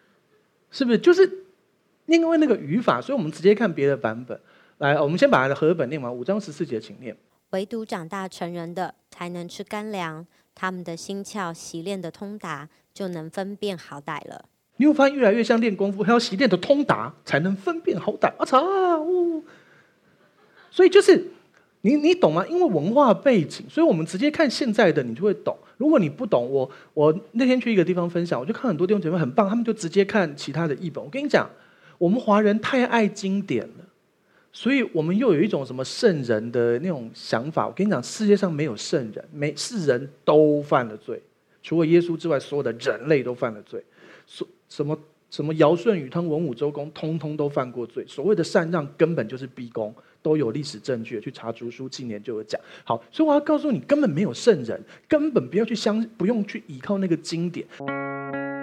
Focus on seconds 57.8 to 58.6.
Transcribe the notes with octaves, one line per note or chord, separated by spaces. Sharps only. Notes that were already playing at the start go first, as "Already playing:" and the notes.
Already playing: C#3
C#4
C#4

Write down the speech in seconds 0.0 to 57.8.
是不是？就是因为那个语法，所以我们直接看别的版本。来，我们先把它的和合本念完。五章十四节，请念。唯独长大成人的，才能吃干粮，他们的心窍习练的通达，就能分辨好歹了。你会发现越来越像练功夫，还要习练的通达，才能分辨好歹。啊操！所以就是你你懂吗？因为文化背景，所以我们直接看现在的，你就会懂。如果你不懂，我我那天去一个地方分享，我就看很多弟兄姐妹很棒，他们就直接看其他的译本。我跟你讲，我们华人太爱经典了。所以我们又有一种什么圣人的那种想法。我跟你讲，世界上没有圣人，每世人都犯了罪，除了耶稣之外，所有的人类都犯了罪。什什么什么尧舜禹汤文武周公，通通都犯过罪。所谓的禅让根本就是逼宫，都有历史证据，去查竹书纪年就有讲。好，所以我要告诉你，根本没有圣人，根本不要去相，不用去依靠那个经典。